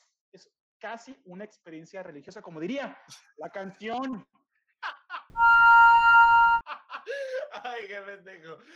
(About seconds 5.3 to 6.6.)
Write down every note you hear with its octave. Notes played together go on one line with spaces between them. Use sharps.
A#5 F6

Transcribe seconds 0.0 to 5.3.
es casi una experiencia religiosa, como diría la canción.